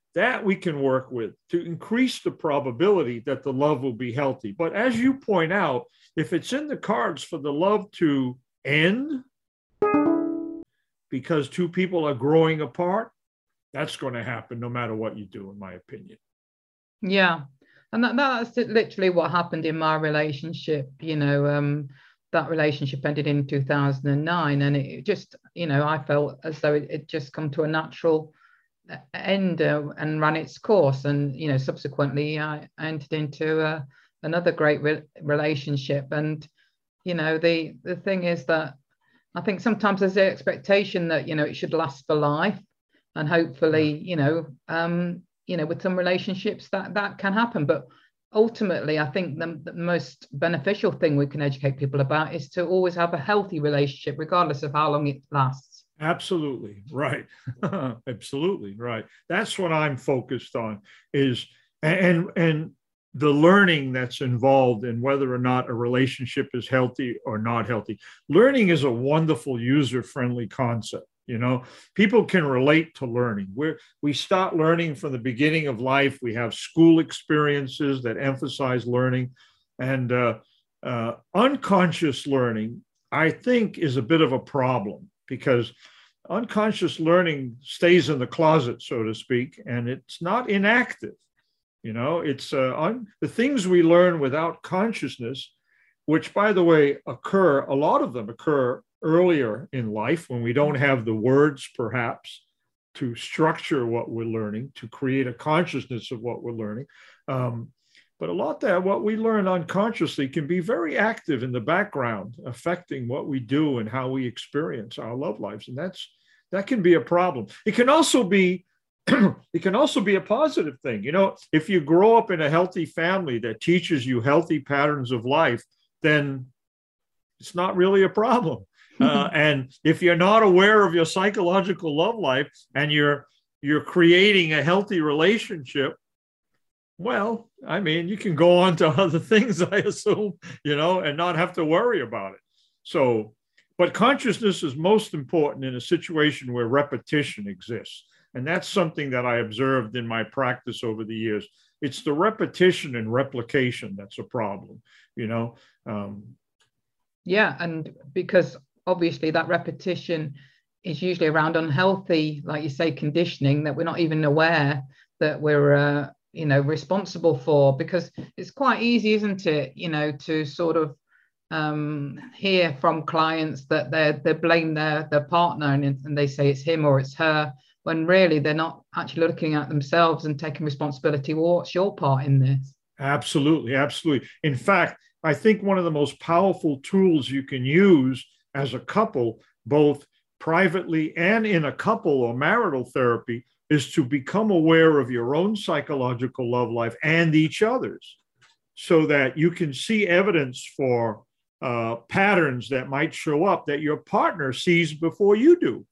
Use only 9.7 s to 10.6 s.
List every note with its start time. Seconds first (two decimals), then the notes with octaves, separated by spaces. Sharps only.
9.82 G#4
9.94 D4
10.06 E4